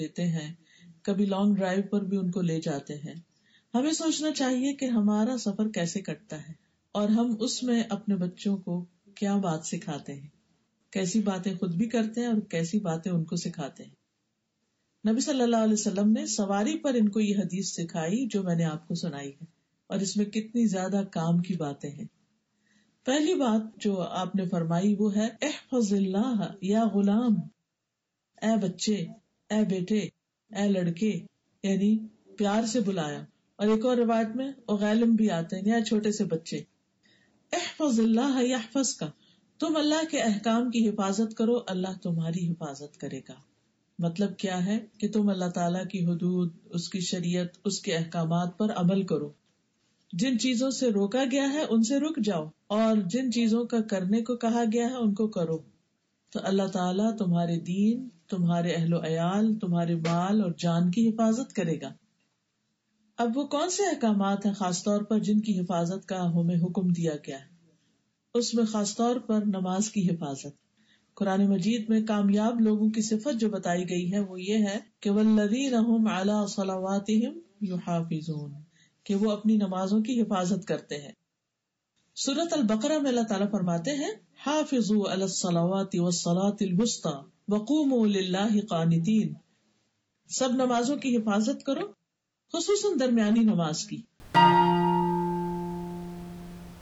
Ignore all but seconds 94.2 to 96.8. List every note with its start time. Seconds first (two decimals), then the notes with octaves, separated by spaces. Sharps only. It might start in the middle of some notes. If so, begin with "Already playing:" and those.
94.34 F3 A#5